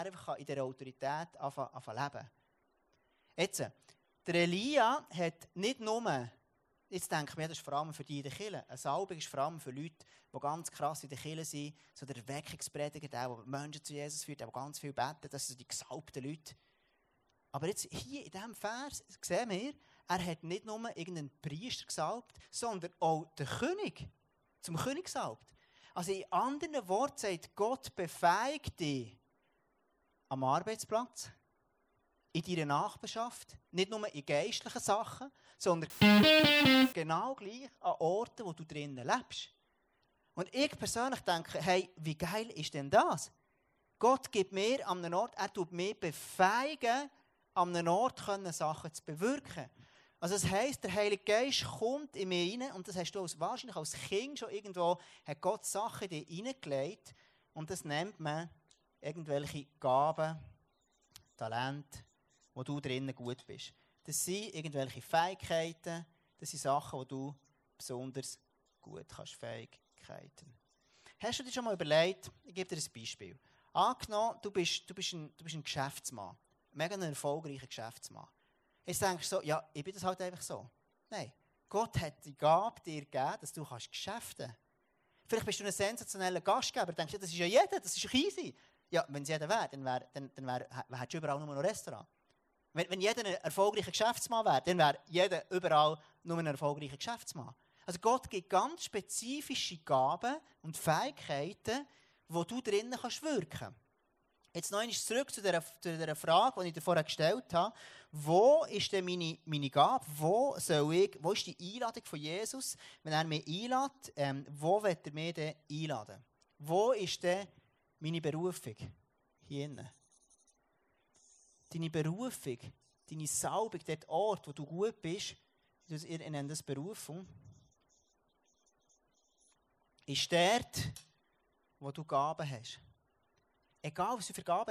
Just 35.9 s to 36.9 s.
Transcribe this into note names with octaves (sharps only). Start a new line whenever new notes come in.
G#3
D#4
D4
C4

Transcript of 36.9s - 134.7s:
genau gleich an Orten, wo du drinnen lebst. Und ich persönlich denke, hey, wie geil ist denn das? Gott gibt mir an einem Ort, er tut mir befähigen, an einem Ort Sachen zu bewirken. Also das heisst, der Heilige Geist kommt in mir rein und das hast du als, wahrscheinlich als Kind schon irgendwo, hat Gott Sachen in dich hineingelegt und das nennt man irgendwelche Gaben, Talente, wo du drinnen gut bist. Das sind irgendwelche Fähigkeiten, das sind Sachen, wo du besonders gut kannst, Fähigkeiten. Hast du dir schon mal überlegt, ich gebe dir ein Beispiel. Angenommen, du bist, du bist, ein, du bist ein Geschäftsmann mega ein erfolgreicher Geschäftsmann. Jetzt denkst du so, ja, ich bin das halt einfach so. Nein, Gott hat die Gabe dir gegeben, dass du kannst Geschäfte Vielleicht bist du ein sensationeller Gastgeber, denkst du, das ist ja jeder, das ist easy. Ja, wenn es jeder wäre, dann, wär, dann, dann wär, hättest du überall nur noch Restaurant. Wenn, wenn jeder ein erfolgreicher Geschäftsmann wäre, dann wäre jeder überall nur ein erfolgreicher Geschäftsmann. Also Gott gibt ganz spezifische Gaben und Fähigkeiten, wo du drinnen kannst wirken. Jetzt noch einmal zurück zu der, zu der Frage, die ich dir vorher gestellt habe. Wo ist denn meine, meine Gabe? Wo, soll ich, wo ist die Einladung von Jesus? Wenn er mich einlädt, ähm, wo wird er mich denn einladen? Wo ist denn meine Berufung? Hier innen. Deine Berufung, deine Salbung, der Ort, wo du gut bist, ihr nennt das Berufung, ist dort, wo du Gaben hast. Egal, was du für Gaben